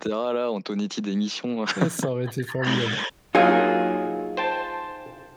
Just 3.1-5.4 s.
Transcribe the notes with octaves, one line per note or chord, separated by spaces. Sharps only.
F#3 A#3 D#4 F4 G#4
C5 G5 A5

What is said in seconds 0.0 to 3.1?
Là, Antonetti d'émission. ça aurait été formidable.